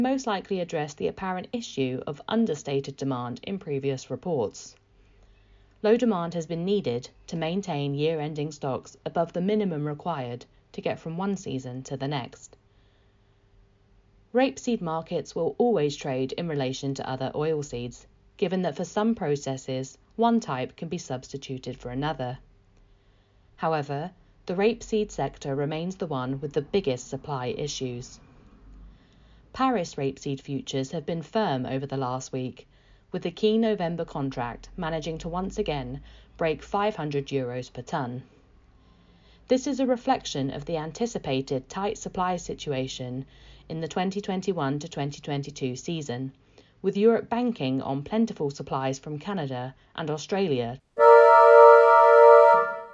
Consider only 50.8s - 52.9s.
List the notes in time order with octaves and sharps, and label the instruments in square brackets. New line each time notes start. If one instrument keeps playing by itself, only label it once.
[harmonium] A#4 D5 E5